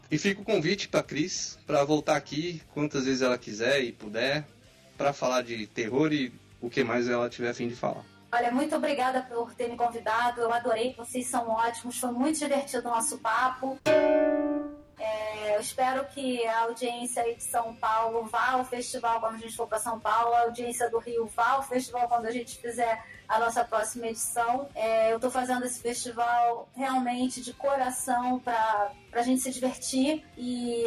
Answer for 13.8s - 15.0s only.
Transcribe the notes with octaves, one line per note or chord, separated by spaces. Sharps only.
D4 D#4 F#4